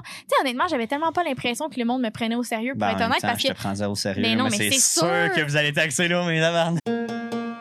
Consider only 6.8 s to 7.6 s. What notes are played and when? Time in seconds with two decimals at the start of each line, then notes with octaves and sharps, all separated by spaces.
6.86 A#3
7.09 A#3
7.32 A#3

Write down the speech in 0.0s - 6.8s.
Tu sais, honnêtement, j'avais tellement pas l'impression que le monde me prenait au sérieux, pour Ben, en être honnête, temps, parce je que te prends ça au sérieux. Mais non, mais mais c'est sûr sûr. que vous allez taxer mes tabarnak.